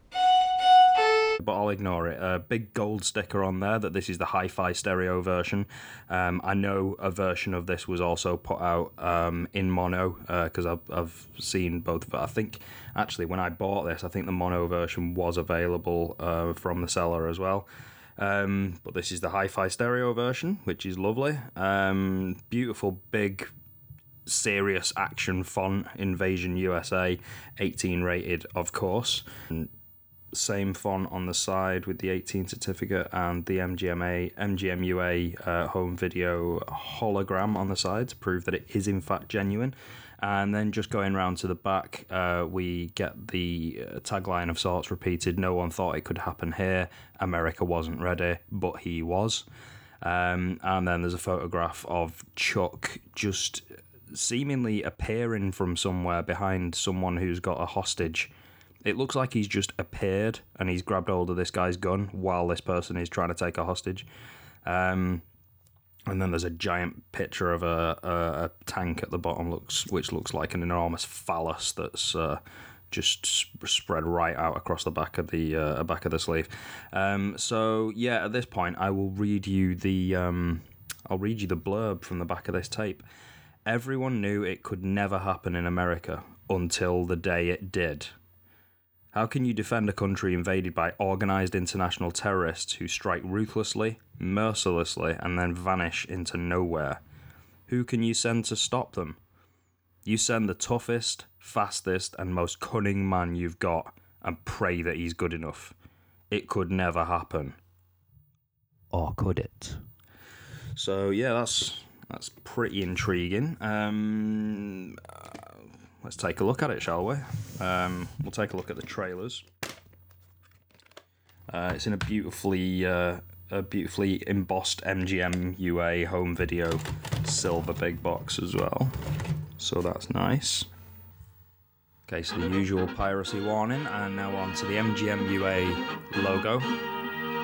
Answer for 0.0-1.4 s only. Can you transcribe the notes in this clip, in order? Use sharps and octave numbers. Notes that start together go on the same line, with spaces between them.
F#5
F#5
A4